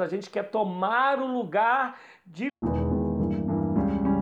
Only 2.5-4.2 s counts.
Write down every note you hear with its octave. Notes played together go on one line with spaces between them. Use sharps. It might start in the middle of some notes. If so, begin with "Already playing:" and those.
E1 E2 D#3 G#3 B3
E1 E2 D#3 G#3 B3
G2 E3 A#3
G2 E3 A#3
C#2 C#3 G3 C#4
C#3 G3 C#4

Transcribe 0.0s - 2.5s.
a gente quer tomar o lugar de